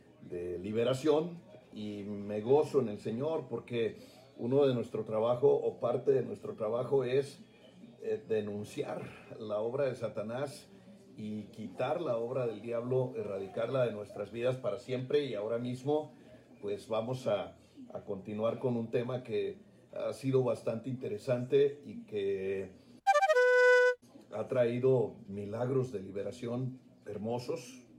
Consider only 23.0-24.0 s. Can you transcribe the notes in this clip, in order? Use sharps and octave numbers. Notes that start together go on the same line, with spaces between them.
G5
D5
G5
D#5
B4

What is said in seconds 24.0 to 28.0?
ha traído milagros de liberación hermosos,